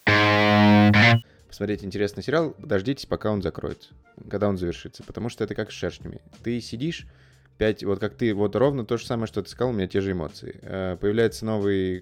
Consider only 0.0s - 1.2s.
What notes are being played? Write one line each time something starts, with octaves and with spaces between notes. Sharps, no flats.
G#2
G#2
A#2